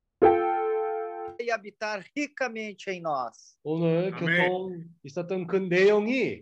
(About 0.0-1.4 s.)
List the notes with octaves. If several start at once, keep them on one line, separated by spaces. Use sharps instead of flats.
F4 A4 G5